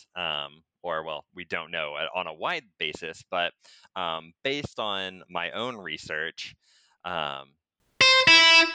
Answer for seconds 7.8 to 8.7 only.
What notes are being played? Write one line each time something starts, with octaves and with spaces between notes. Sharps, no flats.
C5
E4